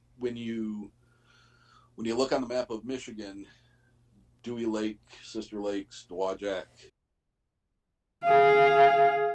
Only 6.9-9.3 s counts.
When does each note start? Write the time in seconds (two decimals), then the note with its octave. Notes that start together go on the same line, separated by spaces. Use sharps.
8.24 G#4 F5